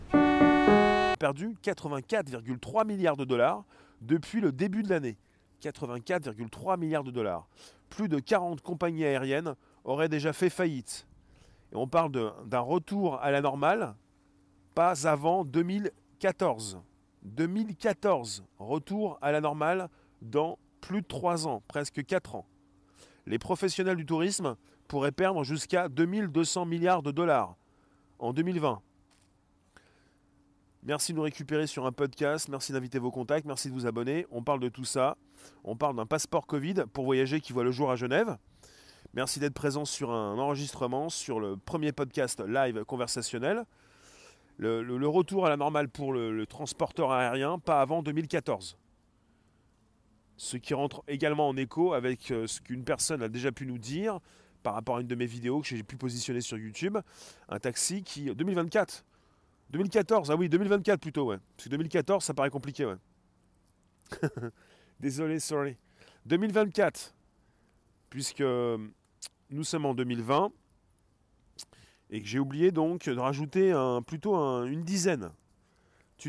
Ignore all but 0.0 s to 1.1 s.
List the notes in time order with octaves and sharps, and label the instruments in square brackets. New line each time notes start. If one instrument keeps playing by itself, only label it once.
[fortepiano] D4 [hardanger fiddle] F#4
[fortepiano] D4
G#3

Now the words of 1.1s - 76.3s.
perdu 84,3 milliards de dollars depuis le début de l'année. 84,3 milliards de dollars. Plus de 40 compagnies aériennes auraient déjà fait faillite. Et on parle d'un retour à la normale, pas avant 2014. 2014, retour à la normale dans plus de 3 ans, presque 4 ans. Les professionnels du tourisme pourraient perdre jusqu'à 2200 milliards de dollars en 2020. Merci de nous récupérer sur un podcast, merci d'inviter vos contacts, merci de vous abonner. On parle de tout ça. On parle d'un passeport Covid pour voyager qui voit le jour à Genève. Merci d'être présent sur un enregistrement, sur le premier podcast live conversationnel. Le, retour à la normale pour le, transporteur aérien, pas avant 2014. Ce qui rentre également en écho avec euh, ce qu'une personne a déjà pu nous dire par rapport à une de mes vidéos que j'ai pu positionner sur YouTube. Un taxi qui, 2024, 2014, ah oui, 2024 plutôt, ouais. Parce que 2014, ça paraît compliqué, ouais. Désolé, sorry. 2024, puisque nous sommes en 2020, et que j'ai oublié donc de rajouter un, plutôt une dizaine. Tu